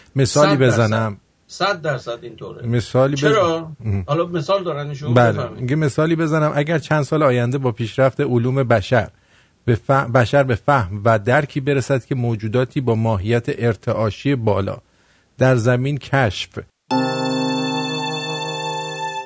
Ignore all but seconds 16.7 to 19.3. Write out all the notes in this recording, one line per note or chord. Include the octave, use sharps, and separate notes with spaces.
C3 D#3 A5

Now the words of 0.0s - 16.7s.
مثالی بزنم. صد درصد اینطوره. مثالی چرا؟ حالا مثال دارن بله. مثالی بزنم. اگر چند سال آینده با پیشرفت علوم بشر به فهم بشر به فهم و درکی برسد که موجوداتی با ماهیت ارتعاشی بالا در زمین کشف